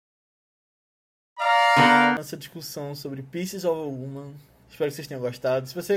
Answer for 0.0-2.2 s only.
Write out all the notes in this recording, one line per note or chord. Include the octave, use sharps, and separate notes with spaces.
D5 F5 A#5
D3 B3 A#4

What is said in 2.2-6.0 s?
nossa discussão sobre Pieces of a Woman. Espero que vocês tenham gostado. Se você